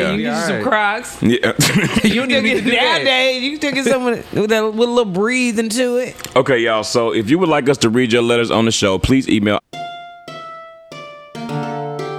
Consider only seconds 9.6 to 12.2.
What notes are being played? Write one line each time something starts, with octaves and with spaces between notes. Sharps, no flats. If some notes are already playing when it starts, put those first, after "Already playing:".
F5
E5
D5
A#3
D3
A4
G4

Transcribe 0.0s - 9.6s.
Yeah. You can Yeah, use some. Crocs. Yeah. you don't even need to do that. Nowadays, you can still get someone with, that, with a little breathe into it. Okay, y'all. So if you would like us to read your letters on the show, please email